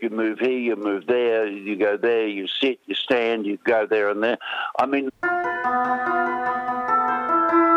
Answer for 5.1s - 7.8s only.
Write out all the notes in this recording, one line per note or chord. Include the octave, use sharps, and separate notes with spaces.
F4
B4
B3
B3
F4
B4
B3
B3
A4
C5
E4
E4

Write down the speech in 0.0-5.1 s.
you move here, you move there, you go there, you sit, you stand, you go there and there. I mean,